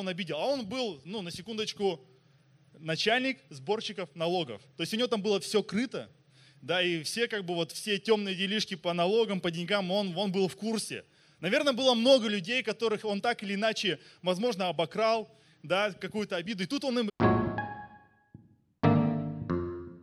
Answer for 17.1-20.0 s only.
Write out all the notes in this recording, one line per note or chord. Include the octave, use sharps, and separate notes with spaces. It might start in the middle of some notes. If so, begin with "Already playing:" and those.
A#1 F2 A2 F#3 G#3 C#5
G#5
G#1 D3 A#3 E5
F2